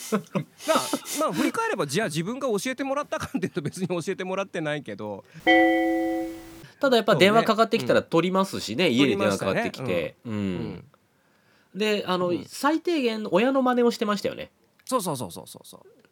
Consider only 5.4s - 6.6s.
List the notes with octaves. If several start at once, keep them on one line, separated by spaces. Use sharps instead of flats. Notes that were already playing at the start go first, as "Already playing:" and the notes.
E4 C5 F#5 B6 C#7 G7